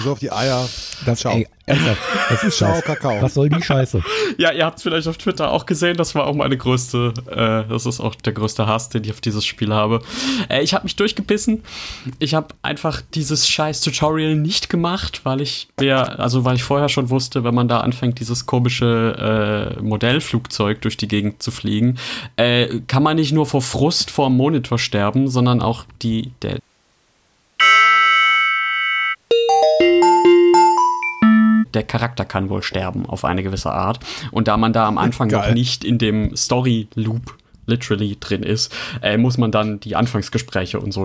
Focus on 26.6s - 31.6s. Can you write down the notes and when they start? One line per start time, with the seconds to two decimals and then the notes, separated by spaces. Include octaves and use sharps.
27.60 E6 G6 B6 C#7 F7 F#7
29.31 A#4
29.49 G5
29.62 D#5
29.80 F4
30.02 A5
30.25 F4
30.54 A5
30.77 B5
31.03 D7
31.22 A3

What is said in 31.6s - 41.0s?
der Charakter kann wohl sterben auf eine gewisse Art. Und da man da am Anfang noch Geil. nicht in dem Story-Loop literally drin ist, äh, muss man dann die Anfangsgespräche und so